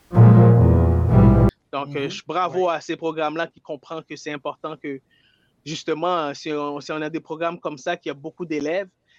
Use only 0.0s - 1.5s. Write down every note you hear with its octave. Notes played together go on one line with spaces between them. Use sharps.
A#2 F3 F#3 G#3
E2 A#2
A#1 G#2 B2 E3 G3